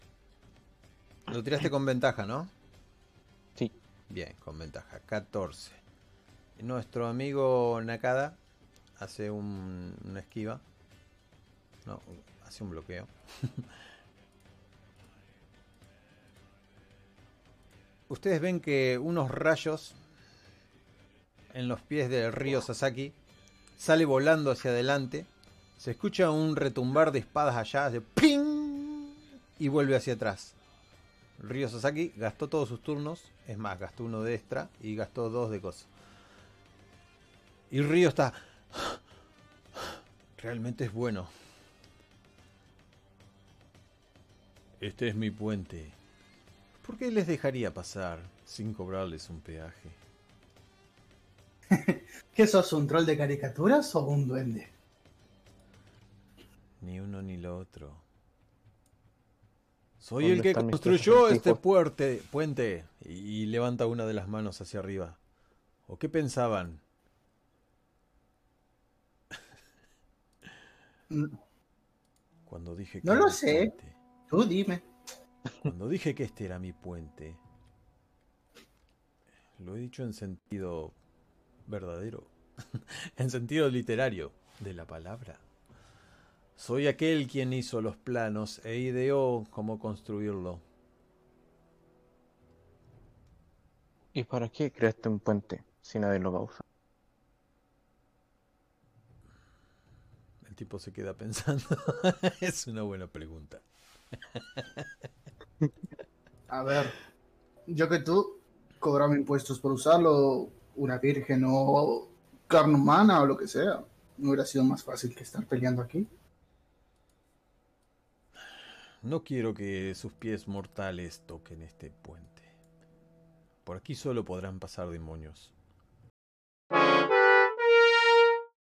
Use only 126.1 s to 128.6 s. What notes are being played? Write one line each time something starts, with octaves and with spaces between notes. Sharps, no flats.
D3 F3 G#3 C#4
G4 A4 B4
A#4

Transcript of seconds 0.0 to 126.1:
Lo tiraste con ventaja, ¿no? Sí. Bien, con ventaja. 14. Nuestro amigo Nakada hace un, una esquiva. No, hace un bloqueo. Ustedes ven que unos rayos en los pies del río Sasaki sale volando hacia adelante. Se escucha un retumbar de espadas allá, de ¡ping! y vuelve hacia atrás. Ryo Sasaki gastó todos sus turnos, es más, gastó uno de extra y gastó dos de cosas. Y Ryo está. Realmente es bueno. Este es mi puente. ¿Por qué les dejaría pasar sin cobrarles un peaje? ¿Qué sos, un troll de caricaturas o un duende? Ni uno ni lo otro. Soy ¿Dónde el que construyó este puerte, puente. Y levanta una de las manos hacia arriba. ¿O qué pensaban? Cuando dije que No lo sé. puente. Tú dime. Cuando dije que este era mi puente. Lo he dicho en sentido verdadero. en sentido literario de la palabra. Soy aquel quien hizo los planos e ideó cómo construirlo. ¿Y para qué creaste un puente si nadie lo va a usar? El tipo se queda pensando. es una buena pregunta. A ver, yo que tú cobraba impuestos por usarlo, una virgen o carne humana o lo que sea. No hubiera sido más fácil que estar peleando aquí. No quiero que sus pies mortales toquen este puente. Por aquí solo podrán pasar demonios.